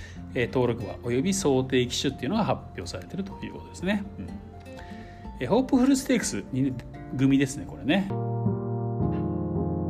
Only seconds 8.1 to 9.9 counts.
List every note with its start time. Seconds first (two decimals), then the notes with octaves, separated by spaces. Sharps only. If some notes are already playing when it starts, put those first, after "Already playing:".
Already playing: A#2 G3 A#3 F4
8.45 A#2 G3 A#3 F4
9.00 F2 D#3 G#3 C4 F4
9.55 F2 D#3 G#3 C4 F4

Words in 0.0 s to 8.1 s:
えー、登録馬および想定機種っていうのが発表されてるということですね。うん。えー、ホープフルステークス組ですねこれね。